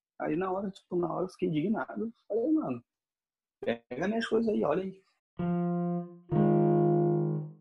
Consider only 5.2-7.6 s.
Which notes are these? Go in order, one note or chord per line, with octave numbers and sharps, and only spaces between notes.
F3
D#3 G#3 F4